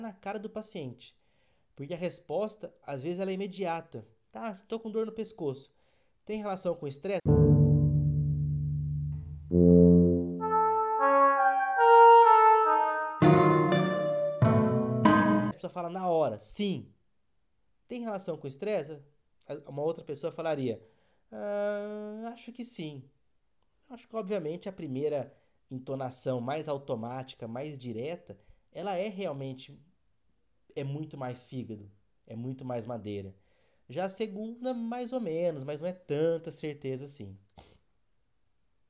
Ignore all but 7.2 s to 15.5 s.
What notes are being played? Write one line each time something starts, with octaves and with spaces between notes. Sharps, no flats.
G#1 D#2 D3
F2
A4
C#4
G5
A#4
A4
D#4
D#3 F#3 F4
D5
B2 A3
B1 G#3 D#4 B5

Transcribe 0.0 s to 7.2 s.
na cara do paciente. Porque a resposta, às vezes, ela é imediata. Tá, estou com dor no pescoço. Tem relação com estresse?